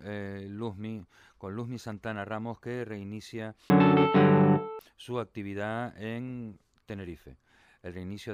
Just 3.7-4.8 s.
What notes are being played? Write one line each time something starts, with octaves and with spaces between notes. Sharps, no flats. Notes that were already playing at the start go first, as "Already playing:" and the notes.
Already playing: F#2 D3 F#3
A4
A4
G2 D3 F#3